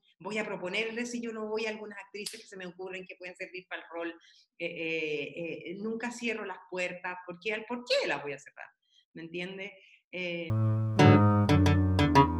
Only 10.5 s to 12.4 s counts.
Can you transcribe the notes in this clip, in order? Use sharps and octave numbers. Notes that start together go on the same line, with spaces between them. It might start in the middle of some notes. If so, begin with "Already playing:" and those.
Already playing: A2
G#2 D3 F#3
F#2 D3
D3
E2 D3
C#3